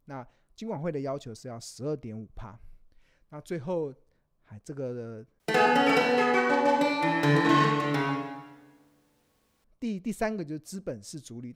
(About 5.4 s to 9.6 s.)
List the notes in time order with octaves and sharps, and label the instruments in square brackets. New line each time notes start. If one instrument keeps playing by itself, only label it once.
[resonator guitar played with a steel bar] A3
[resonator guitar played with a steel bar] B3 [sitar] G#4
[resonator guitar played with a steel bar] C#4
[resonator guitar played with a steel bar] A3 [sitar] A4
[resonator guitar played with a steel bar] B3
[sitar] G#4
F#4
C#4
C#4
[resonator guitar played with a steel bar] D4
E3
D3
E3
[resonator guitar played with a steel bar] D3 [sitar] G#3
[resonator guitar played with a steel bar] D3
C#3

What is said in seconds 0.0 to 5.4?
那金管会的要求是要十二点五趴。那最后还这个